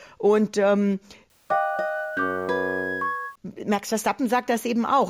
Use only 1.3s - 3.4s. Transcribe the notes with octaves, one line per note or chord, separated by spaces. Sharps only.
D#5 F5 G5 D6 F#6
D#5
F#2 C#4 D6 G6
B4 G#6
C#6